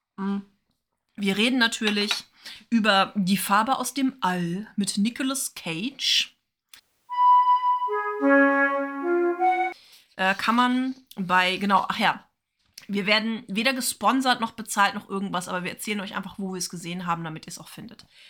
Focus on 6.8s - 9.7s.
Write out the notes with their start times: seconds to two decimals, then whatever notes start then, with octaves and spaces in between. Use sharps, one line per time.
7.10 B5
7.88 G#4
8.20 C#4
9.02 F4
9.39 F#5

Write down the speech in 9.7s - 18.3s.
Äh, kann man bei, genau, ach ja, wir werden weder gesponsert noch bezahlt noch irgendwas, aber wir erzählen euch einfach, wo wir es gesehen haben, damit ihr es auch findet.